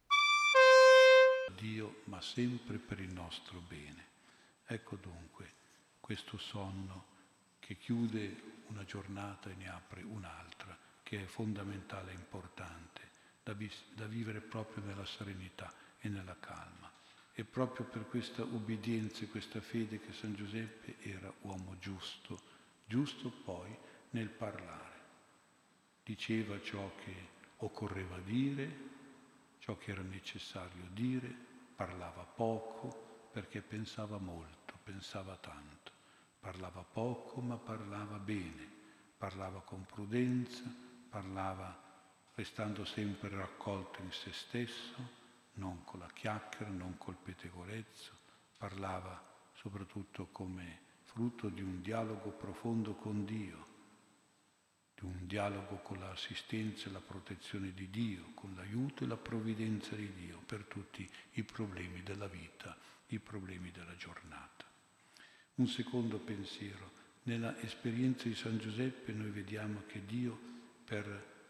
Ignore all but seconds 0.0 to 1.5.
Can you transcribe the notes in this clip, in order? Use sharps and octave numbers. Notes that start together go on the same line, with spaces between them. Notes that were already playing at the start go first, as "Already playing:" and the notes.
D6
C5